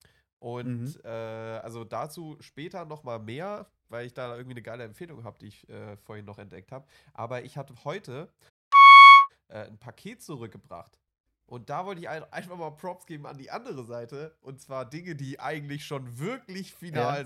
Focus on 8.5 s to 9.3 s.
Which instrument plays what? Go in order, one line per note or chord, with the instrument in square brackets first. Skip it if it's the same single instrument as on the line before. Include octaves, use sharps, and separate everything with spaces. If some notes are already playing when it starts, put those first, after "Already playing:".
[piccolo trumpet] C#6